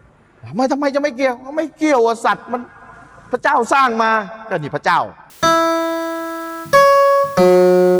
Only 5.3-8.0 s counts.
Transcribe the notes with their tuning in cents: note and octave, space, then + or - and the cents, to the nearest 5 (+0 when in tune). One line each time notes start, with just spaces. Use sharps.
E4 +0
C#5 +10
F#3 -35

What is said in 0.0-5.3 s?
ทำไมทำไมจะไม่เกี่ยวไม่เกี่ยวอะสัตว์มันพระเจ้าสร้างมาก็นี่พระเจ้า